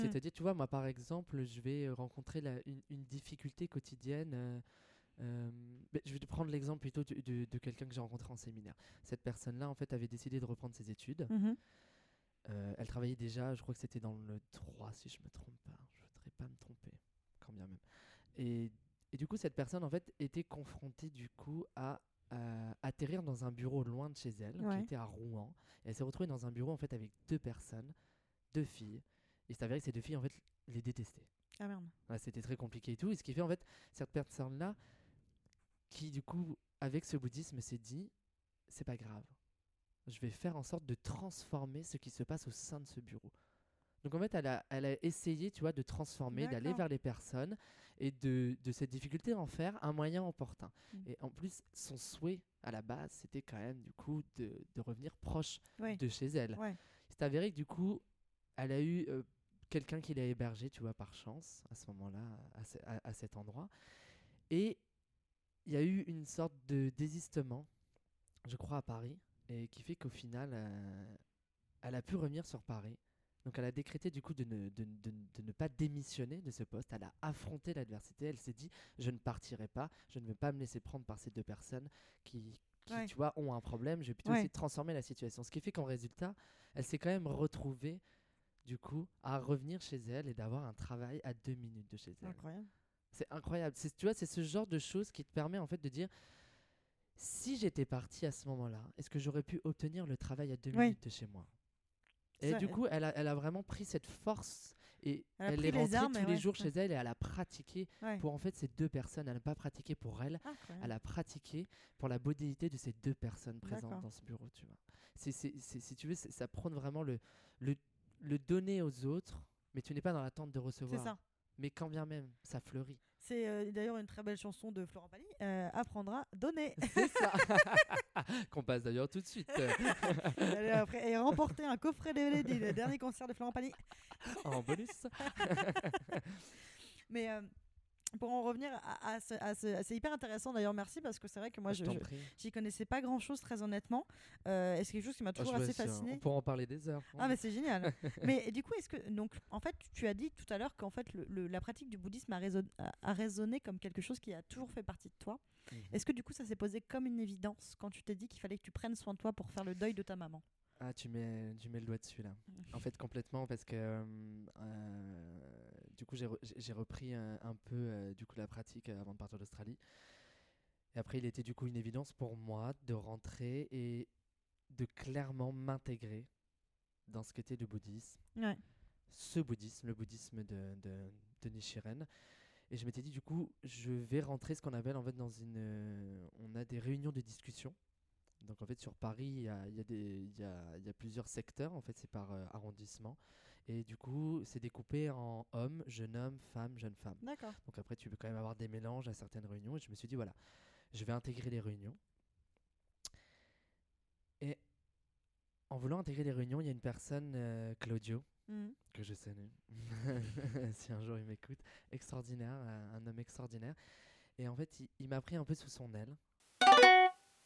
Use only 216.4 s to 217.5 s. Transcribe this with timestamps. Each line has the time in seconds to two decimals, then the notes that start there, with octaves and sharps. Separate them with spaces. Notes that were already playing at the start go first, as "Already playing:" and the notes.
216.61 F#5
216.67 G4
216.72 D5
216.77 B4
216.83 F#4